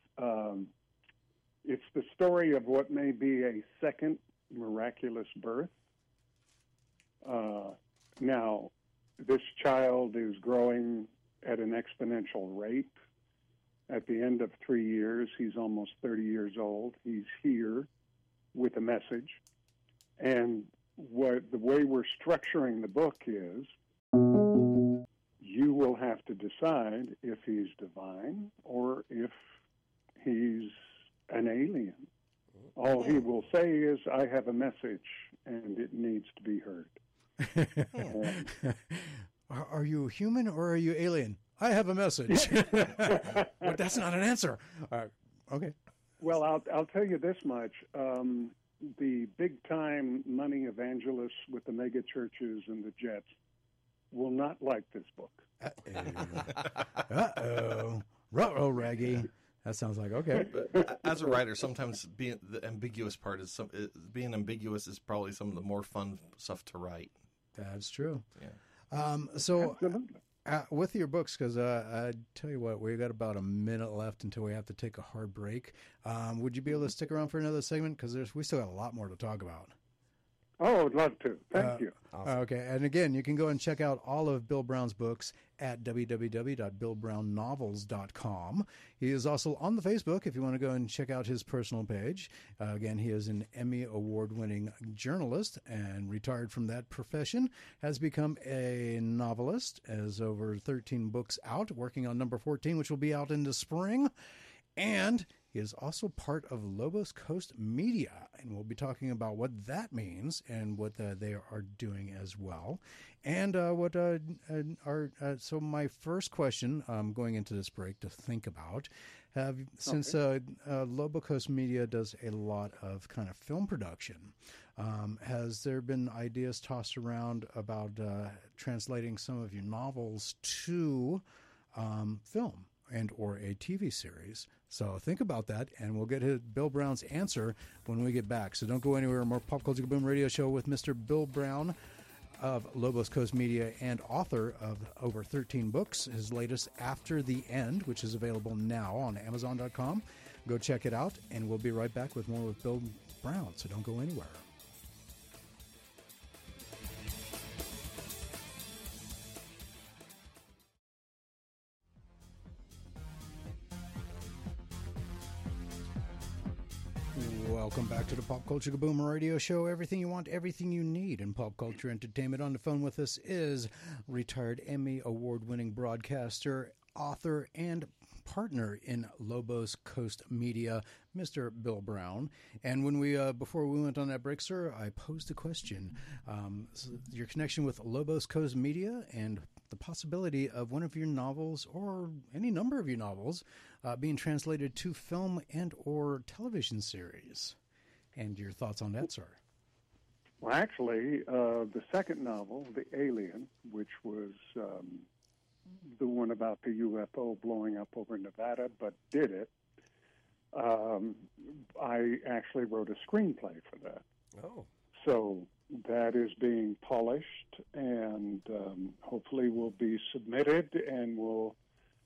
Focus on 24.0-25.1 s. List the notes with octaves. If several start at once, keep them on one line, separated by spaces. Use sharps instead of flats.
B2
G#3
B2
B2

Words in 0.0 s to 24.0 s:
um, it's the story of what may be a second miraculous birth. Uh, now, this child is growing at an exponential rate. At the end of three years, he's almost 30 years old. He's here with a message. And what the way we're structuring the book is